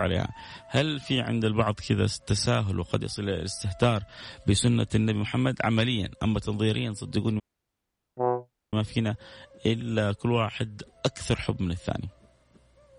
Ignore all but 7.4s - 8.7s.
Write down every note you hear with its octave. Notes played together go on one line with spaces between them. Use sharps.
B2